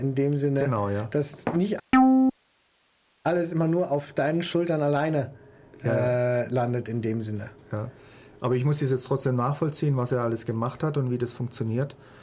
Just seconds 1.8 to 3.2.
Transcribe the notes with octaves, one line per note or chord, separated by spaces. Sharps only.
C4